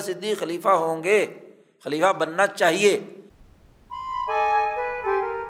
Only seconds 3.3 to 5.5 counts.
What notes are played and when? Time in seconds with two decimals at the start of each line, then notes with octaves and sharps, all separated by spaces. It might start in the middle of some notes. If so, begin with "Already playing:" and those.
3.90 B5 C6
4.27 A4 D#5 G#5 D6
4.77 B4
5.04 G4 A4 G#5 C6
5.19 A#4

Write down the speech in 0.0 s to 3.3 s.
صدیق خلیفہ ہوں گے۔ خلیفہ بننا چاہیے۔